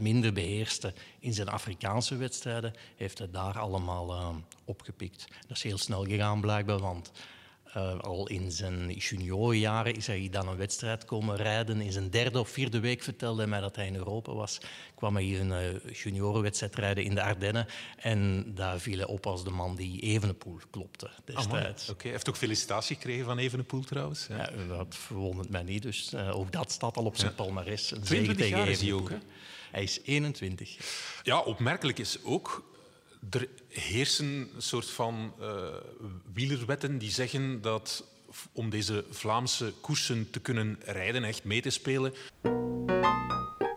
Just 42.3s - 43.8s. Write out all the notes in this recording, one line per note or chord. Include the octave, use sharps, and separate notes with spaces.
B1 B3 A#4
F#3
A5 C6 D#6
D#6
G4 A#4 G#5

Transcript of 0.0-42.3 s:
minder beheerste in zijn Afrikaanse wedstrijden, heeft hij daar allemaal uh, opgepikt. Dat is heel snel gegaan blijkbaar, want uh, al in zijn juniorjaren is hij dan een wedstrijd komen rijden. In zijn derde of vierde week vertelde hij mij dat hij in Europa was. Kwam hij hier een uh, juniorenwedstrijd rijden in de Ardennen. En daar viel hij op als de man die Evenepoel klopte destijds. Oké, okay. heeft ook felicitatie gekregen van Evenepoel trouwens. Ja. Dat verwondert mij niet. Dus uh, ook dat staat al op zijn ja. palmarès. Een 22 jaar is hij ook, hè? Hij is 21. Ja, opmerkelijk is ook Er heersen een soort van uh, wielerwetten die zeggen dat om deze Vlaamse koersen te kunnen rijden, echt mee te spelen,